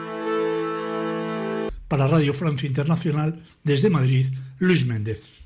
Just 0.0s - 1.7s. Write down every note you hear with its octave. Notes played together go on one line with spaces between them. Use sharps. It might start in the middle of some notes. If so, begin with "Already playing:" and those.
Already playing: E3 A3 E4
A4
G4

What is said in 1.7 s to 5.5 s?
Para Radio Francia Internacional, desde Madrid, Luis Méndez.